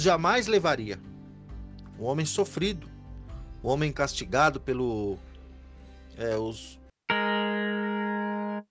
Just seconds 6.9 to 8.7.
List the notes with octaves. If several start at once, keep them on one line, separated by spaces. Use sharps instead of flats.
G#3 A#4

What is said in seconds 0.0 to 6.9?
jamais levaria. Um homem sofrido, um homem castigado pelo é, os,